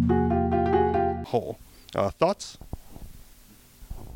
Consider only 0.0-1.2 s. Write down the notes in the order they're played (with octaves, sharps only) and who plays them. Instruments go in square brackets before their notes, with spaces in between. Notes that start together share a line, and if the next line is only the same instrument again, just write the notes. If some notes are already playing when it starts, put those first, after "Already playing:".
Already playing: [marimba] E2 C3 F3 A#3
[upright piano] F#4 G#4
F4 G4
F4 G4
G4
F#4 G#4
F4 G4